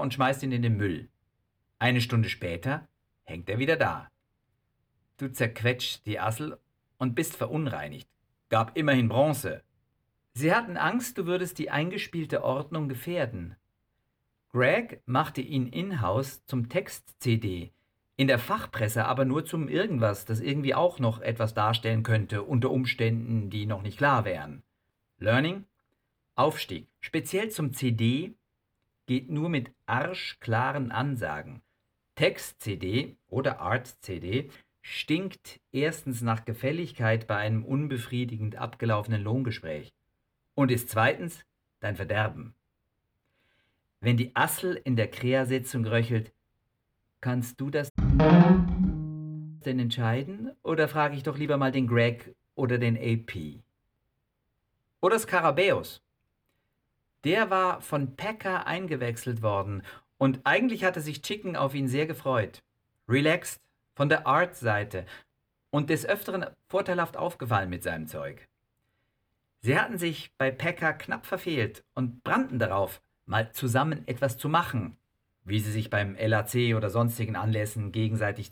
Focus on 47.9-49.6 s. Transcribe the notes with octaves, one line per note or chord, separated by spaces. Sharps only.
C3
C#3
D#3
F3
F#3
F3
F#3
D#3